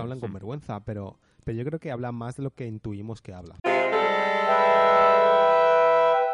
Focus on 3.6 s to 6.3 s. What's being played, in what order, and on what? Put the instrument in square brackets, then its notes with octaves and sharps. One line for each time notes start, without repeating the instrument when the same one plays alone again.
[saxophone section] C3 G#3 F4
G3 G#3 A4
[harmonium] B4 E5 G5